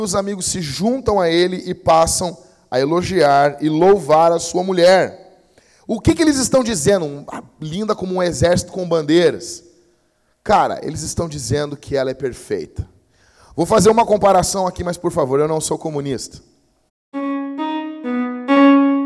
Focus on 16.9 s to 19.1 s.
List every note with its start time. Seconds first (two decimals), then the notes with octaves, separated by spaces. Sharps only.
17.14 C#4
17.59 D#4
18.04 B3
18.49 C#4